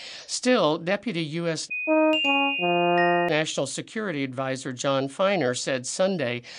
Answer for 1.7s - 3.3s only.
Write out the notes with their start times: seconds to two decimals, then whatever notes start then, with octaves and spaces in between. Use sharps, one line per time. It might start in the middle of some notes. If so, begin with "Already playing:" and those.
Already playing: D#7
1.88 D#4
2.13 F7
2.25 C#4 D#7
2.61 F3
2.98 A#6